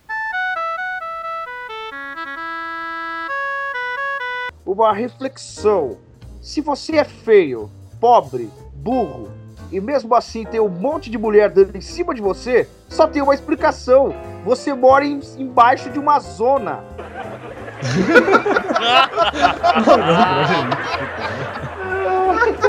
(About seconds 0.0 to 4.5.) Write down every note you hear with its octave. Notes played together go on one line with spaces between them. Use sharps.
A5
F#5
E5
F#5
E5
E5
B4
A4
C#4
E4
C#4
E4
C#5
B4
C#5
B4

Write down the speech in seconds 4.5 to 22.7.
uma reflexão. Se você é feio, pobre, burro e mesmo assim tem um monte de mulher dando em cima de você, só tem uma explicação. Você mora em- embaixo de uma zona.